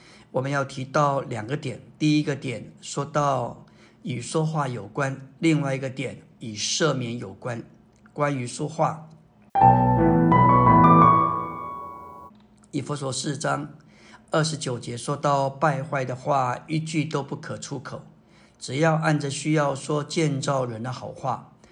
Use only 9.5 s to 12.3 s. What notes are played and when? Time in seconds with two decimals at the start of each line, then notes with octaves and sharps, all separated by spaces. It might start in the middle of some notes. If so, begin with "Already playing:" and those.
9.55 G5
9.61 B1 A5
9.97 A2 E3 B3
10.32 B1 B5
10.49 C#6
10.66 A2 E3 B3 B5
10.84 D6
11.02 C#6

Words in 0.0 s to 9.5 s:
我们要提到两个点：第一个点说到与说话有关，另外一个点与赦免有关。关于说话，